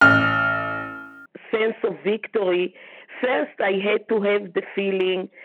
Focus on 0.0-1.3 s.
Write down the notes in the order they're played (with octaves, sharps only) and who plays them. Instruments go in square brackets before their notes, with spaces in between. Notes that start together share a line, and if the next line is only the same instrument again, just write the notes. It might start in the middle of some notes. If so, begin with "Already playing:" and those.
[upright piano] A1 F6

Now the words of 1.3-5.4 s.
sense of victory, first I had to have the feeling,